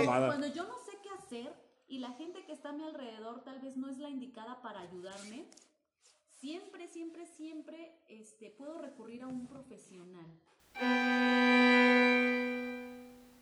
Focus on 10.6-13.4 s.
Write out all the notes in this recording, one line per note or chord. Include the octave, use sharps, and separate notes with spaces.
B3 G5